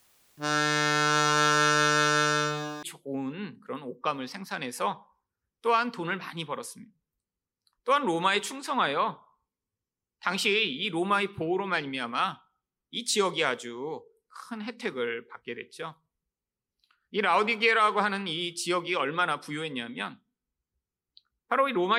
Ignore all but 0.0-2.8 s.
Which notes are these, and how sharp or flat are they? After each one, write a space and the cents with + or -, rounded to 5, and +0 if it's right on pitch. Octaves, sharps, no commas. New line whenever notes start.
D3 +35